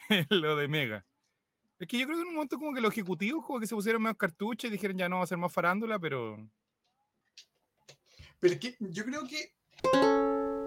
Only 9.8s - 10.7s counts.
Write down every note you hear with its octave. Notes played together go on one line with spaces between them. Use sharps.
C5
C#4
A4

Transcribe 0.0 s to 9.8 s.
lo de Mega. Es que yo creo que en un momento como que los ejecutivos como que se pusieron más cartuchos y dijeron ya no va a ser más farándula, pero Pero es que yo creo que,